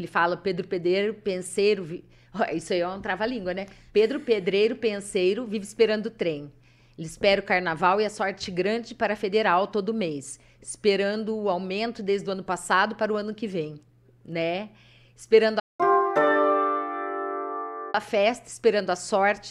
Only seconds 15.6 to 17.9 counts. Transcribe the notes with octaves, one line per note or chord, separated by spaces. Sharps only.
F4 G4
D4 A4 D5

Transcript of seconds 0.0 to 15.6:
ele fala Pedro Pedreiro, penseiro... vi- Isso aí é um trava-língua, né? Pedro Pedreiro, penseiro, vive esperando o trem. Ele espera o carnaval e a sorte grande para a federal todo mês, esperando o aumento desde o ano passado para o ano que vem, né? Esperando